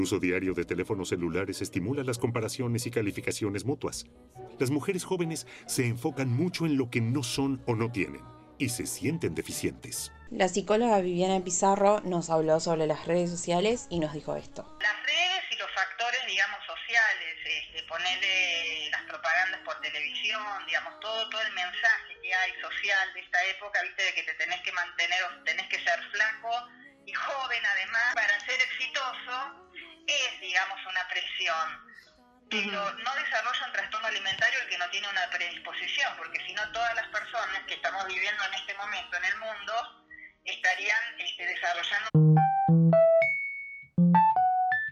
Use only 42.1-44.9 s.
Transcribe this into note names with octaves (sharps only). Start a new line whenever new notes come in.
D#3
G5
E3
E5
C#7
F3
A5
F#5
A6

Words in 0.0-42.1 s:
uso diario de teléfonos celulares estimula las comparaciones y calificaciones mutuas. Las mujeres jóvenes se enfocan mucho en lo que no son o no tienen y se sienten deficientes. La psicóloga Viviana Pizarro nos habló sobre las redes sociales y nos dijo esto. Las redes factores, digamos, sociales, este, ponerle las propagandas por televisión, digamos, todo, todo el mensaje que hay social de esta época, viste, de que te tenés que mantener, tenés que ser flaco y joven además para ser exitoso, es, digamos, una presión. Pero no desarrolla un trastorno alimentario el que no tiene una predisposición, porque si no todas las personas que estamos viviendo en este momento en el mundo estarían este, desarrollando